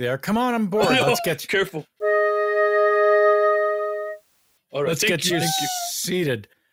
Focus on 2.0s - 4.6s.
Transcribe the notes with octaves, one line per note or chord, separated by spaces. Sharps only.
G#4 D#5